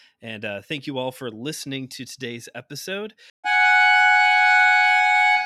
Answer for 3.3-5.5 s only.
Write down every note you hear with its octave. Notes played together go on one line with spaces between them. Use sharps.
F#5 G#5 F#6